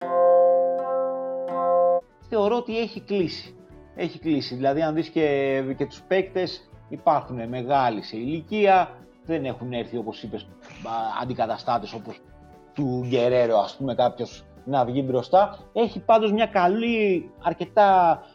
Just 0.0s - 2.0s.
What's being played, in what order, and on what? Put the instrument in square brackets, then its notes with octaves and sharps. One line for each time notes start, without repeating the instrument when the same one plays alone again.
[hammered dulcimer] C3 F3
C4
F3 C4